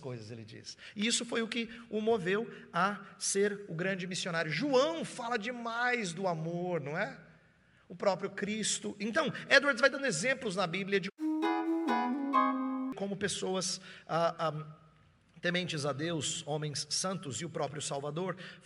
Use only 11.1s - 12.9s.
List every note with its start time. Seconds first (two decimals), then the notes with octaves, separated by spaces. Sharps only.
11.20 D#4
11.42 E4 G#4 B4 D5 F#5
11.65 E4
11.88 A#3 G#4 B4 D5 F#5
12.03 B3
12.14 D4
12.18 C#4
12.33 C4 C5 D#5 G#5 C#6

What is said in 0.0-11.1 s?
coisas, ele diz. E isso foi o que o moveu a ser o grande missionário. João fala demais do amor, não é? O próprio Cristo. Então, Edwards vai dando exemplos na Bíblia de